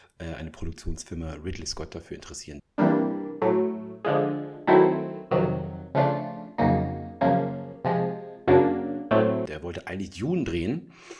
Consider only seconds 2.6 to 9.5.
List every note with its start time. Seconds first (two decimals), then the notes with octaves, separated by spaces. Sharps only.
2.78 C3 E3 G3 A#3 D4
3.42 A2 F#3 A3
4.04 D3 F3 G#3
4.67 D#3 F#3 A3 C4 E4
5.31 F2 C3 D#3 F#3
5.95 C#3 F3 A3 D4 F4
6.58 F2 C#3 F#3 A#3 D#4
7.21 F#2 C#3 F3 A#3 C#4
7.84 C3 F3 G#3
8.47 F#2 C#3 F#3 A#3 D4
9.11 A2 F#3 A3 C4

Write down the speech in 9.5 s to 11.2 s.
Der wollte eigentlich Dune drehen,